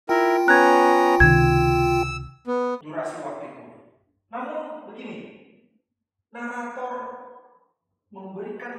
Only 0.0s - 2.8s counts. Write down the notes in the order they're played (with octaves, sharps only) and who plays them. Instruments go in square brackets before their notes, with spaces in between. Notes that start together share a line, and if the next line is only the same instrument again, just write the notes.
[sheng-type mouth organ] E4 A#4 [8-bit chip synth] F4 G5
[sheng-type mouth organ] B3 C#4 A#5 [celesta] F#6 G#6
[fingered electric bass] C#2 C3 D#3 [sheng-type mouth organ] E6 [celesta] G#6
[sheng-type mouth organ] B3